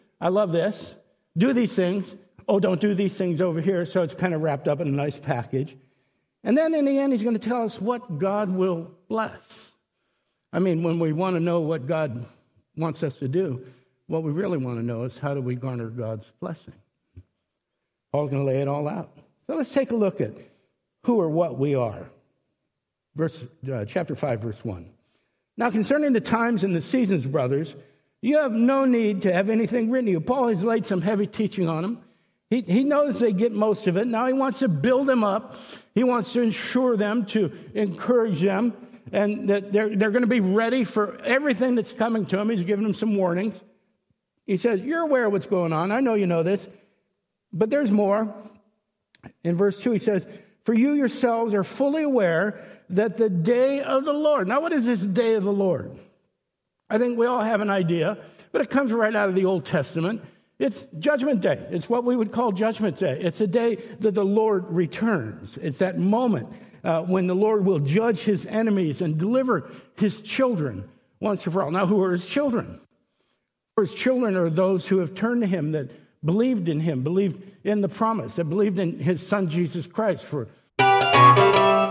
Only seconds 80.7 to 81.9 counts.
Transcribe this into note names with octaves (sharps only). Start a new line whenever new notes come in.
G4 B4
F5
B2 C#4 G#5
G3 A3 E5 F5
G3 E5